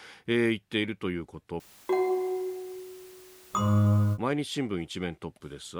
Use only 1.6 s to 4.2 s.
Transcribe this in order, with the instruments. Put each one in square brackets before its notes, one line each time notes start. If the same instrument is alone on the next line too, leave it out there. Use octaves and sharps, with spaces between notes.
[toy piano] F#4 F#5
[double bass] G#2 [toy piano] C6 D#6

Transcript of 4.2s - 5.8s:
毎日新聞一面トップです。